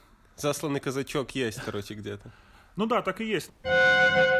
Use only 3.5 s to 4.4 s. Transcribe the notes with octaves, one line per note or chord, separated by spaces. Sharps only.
C5 F#5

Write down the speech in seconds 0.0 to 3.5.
Засланный казачок есть, короче, где-то. Ну да, так и есть.